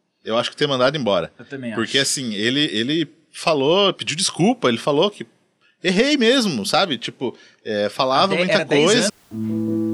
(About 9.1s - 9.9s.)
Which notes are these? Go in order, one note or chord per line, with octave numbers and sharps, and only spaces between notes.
A2
E3
E3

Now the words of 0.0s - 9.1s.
Eu acho que ter mandado embora. Eu também Porque assim, ele, ele falou, pediu desculpa, ele falou que errei mesmo, sabe? Tipo, é, falava muita 10 coisa.